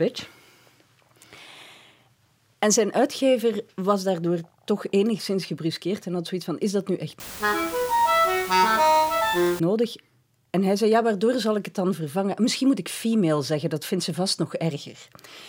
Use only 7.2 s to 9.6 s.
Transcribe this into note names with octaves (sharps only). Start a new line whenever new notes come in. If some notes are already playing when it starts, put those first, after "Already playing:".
G#3
E4
B4
A#5
E5
F#4
F#3
A3
D#4
E5
A5
F3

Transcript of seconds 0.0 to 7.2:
bitch. En zijn uitgever was daardoor toch enigszins gebruskeerd en had zoiets van, is dat nu echt